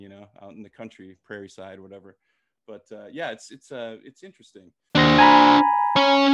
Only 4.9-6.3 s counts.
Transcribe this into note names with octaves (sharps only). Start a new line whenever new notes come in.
D#2 D4 C5 A#6
G#5 A#5 B5
C#4 C#5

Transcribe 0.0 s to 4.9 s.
You know, out in the country, prairie side, whatever. But uh, yeah, it's it's uh, it's interesting.